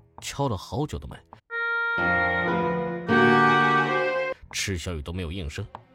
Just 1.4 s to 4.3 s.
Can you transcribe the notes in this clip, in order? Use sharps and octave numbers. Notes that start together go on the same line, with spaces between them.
A#4
F2 F3 D4
D2 F4 B4
D3 A#3 F#4 G4 F#5 G#5
C5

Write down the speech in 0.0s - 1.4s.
敲了好久的门，